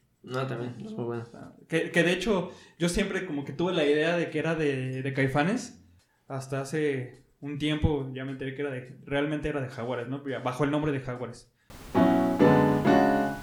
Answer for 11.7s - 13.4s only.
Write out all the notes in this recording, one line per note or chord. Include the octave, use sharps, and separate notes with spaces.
B2 F#3 C#4 E4
F#2 D3 G#3 B3 D4
C#3 G#3 D4 F#4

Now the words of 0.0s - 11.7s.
No, también, es muy bueno. Que, que de hecho yo siempre como que tuve la idea de que era de, de Caifanes. Hasta hace un tiempo ya me enteré que era de, realmente era de Jaguares, ¿no? Bajo el nombre de Jaguares.